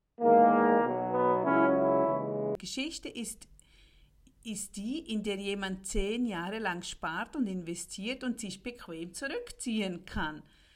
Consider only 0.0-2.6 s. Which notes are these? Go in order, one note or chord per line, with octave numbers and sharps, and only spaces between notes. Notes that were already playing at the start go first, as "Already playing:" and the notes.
E2 D#3 G#3 A#3
B1 B2 F#3
B3
C#2 C#3 F#3 C#4 E4
C#4 E4
D#2 C#3 E3 G#3